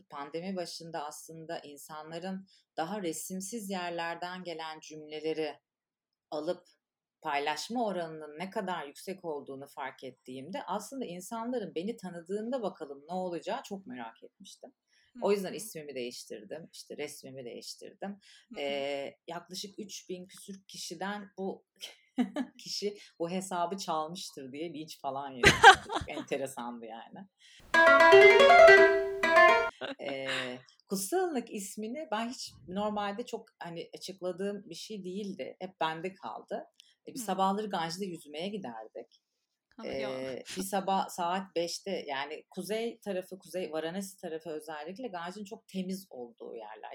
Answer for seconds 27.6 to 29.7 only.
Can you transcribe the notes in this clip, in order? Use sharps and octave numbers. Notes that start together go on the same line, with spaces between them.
E4
C#4
E4
G4
G#4
A#4
C#5
F5
E5
G4
E4
E4
F4
A#4